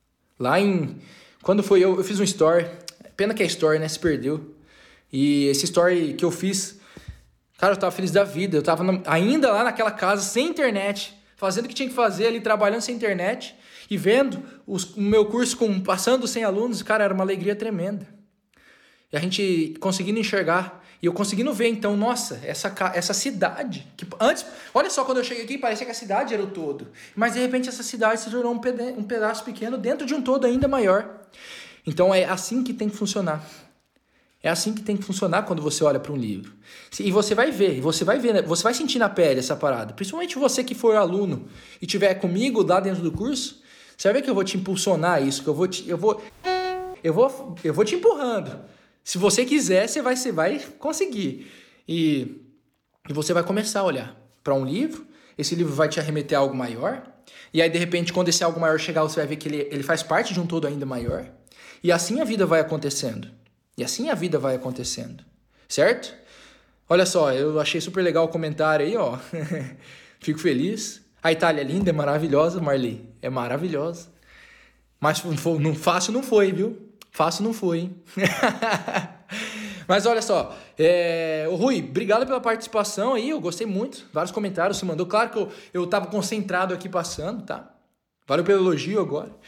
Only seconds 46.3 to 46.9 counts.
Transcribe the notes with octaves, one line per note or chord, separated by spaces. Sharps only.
F#4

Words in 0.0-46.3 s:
Lá em. Quando foi eu, eu fiz um story. Pena que a story, né, se perdeu. E esse story que eu fiz, cara, eu tava feliz da vida. Eu tava ainda lá naquela casa, sem internet, fazendo o que tinha que fazer ali, trabalhando sem internet e vendo os, o meu curso com, passando sem alunos, cara, era uma alegria tremenda. E a gente conseguindo enxergar e eu conseguindo ver, então, nossa, essa, essa cidade. Que antes, olha só, quando eu cheguei aqui, parecia que a cidade era o todo. Mas de repente essa cidade se tornou um, peda um pedaço pequeno dentro de um todo ainda maior. Então é assim que tem que funcionar. É assim que tem que funcionar quando você olha para um livro. E você vai ver, você vai ver, né? você vai sentir na pele essa parada. Principalmente você que for aluno e tiver comigo lá dentro do curso, você vai ver que eu vou te impulsionar isso, que eu vou te, eu vou,